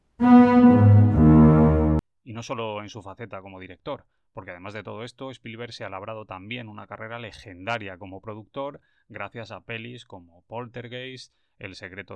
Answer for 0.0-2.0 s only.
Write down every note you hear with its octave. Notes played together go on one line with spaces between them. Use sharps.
B3
G#2
D#2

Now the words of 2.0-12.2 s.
Y no solo en su faceta como director, porque además de todo esto, Spielberg se ha labrado también una carrera legendaria como productor gracias a pelis como Poltergeist, El secreto